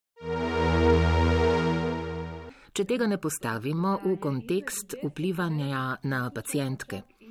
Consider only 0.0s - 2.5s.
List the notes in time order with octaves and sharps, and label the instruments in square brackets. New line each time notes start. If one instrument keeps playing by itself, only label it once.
[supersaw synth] E2 A#4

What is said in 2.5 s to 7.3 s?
če tega ne postavimo v kontekst vplivanja na pacijentke.